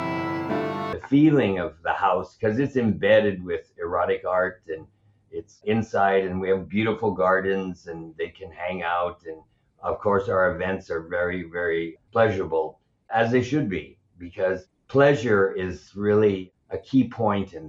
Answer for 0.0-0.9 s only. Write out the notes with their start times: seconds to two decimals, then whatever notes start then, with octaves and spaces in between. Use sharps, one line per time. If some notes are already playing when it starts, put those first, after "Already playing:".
Already playing: G1 F2 C3 E4
0.49 G2 D3 G3 A3 D4 F4